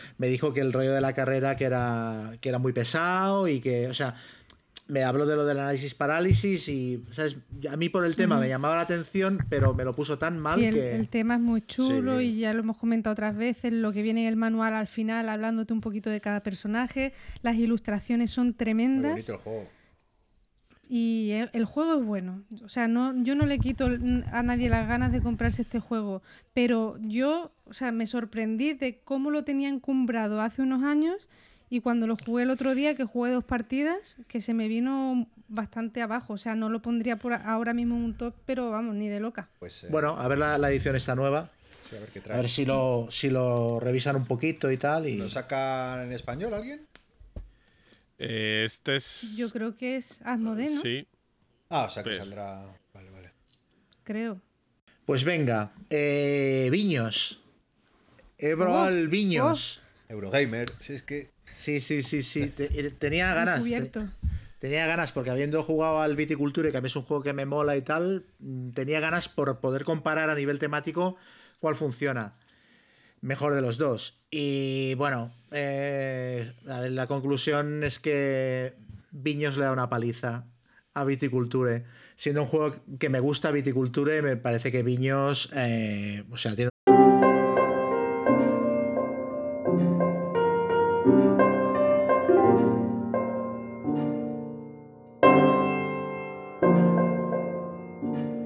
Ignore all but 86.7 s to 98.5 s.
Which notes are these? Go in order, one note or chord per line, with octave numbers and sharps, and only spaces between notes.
C3 G3 C4 G4
C5
C5
A#4
C3 A#3 D4 C5
D5
C5
D5
D3 F3 C4 C5
C5
A#4
A#4
C3 G3 D4
C5
D5
C5
F4
G4
A#2 G3 C4 A#4
C5
D3 A#3 D4
D3 G3 C4 C5
D3 F3 A#3 C5
C5
C5
D3 A#3 D4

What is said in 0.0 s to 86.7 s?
me dijo que el rollo de la carrera que era, que era muy pesado y que, o sea, me habló de lo del análisis parálisis y, ¿sabes? A mí por el tema me llamaba la atención, pero me lo puso tan mal Sí, el, que... el tema es muy chulo Sí. y ya lo hemos comentado otras veces, lo que viene en el manual al final, hablándote un poquito de cada personaje, las ilustraciones son Muy tremendas bonito el juego. y e- el juego es bueno. O sea, no, yo no le quito a nadie las ganas de comprarse este juego, pero yo, o sea, me sorprendí de cómo lo tenía encumbrado hace unos años y cuando lo jugué el otro día, que jugué dos partidas, que se me vino bastante abajo. O sea, no lo pondría por ahora mismo en un top, pero vamos, ni de loca. Pues eh, Bueno, a ver la, la edición esta nueva. sí, a ver qué A trae. ver si lo, si lo revisan un poquito y tal. Y... ¿Lo sacan en español alguien? eh, este es. Yo creo que es Asmodee, ¿no? Sí. Ah, o sea que Pero- saldrá. Vale, vale. Creo. Pues venga, eh, Viños. He probado Oh, el Viños. Eurogamer, si es que. Sí, sí, sí, sí. Te- tenía ganas. Cubierto. Tenía ganas, porque habiendo jugado al Viticulture, que a mí es un juego que me mola y tal, mm, tenía ganas por poder comparar a nivel temático cuál funciona mejor de los dos. Y bueno, eh, la conclusión es que Viños le da una paliza a Viticulture. Siendo un juego que me gusta Viticulture, me parece que Viños, eh, o sea, tiene